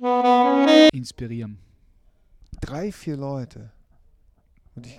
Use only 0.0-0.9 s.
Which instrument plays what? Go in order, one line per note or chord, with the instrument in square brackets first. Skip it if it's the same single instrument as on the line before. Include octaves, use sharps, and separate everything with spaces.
[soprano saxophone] B3
B3
C#4
D#4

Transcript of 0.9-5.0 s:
inspirieren. Drei, vier Leute. Würde ich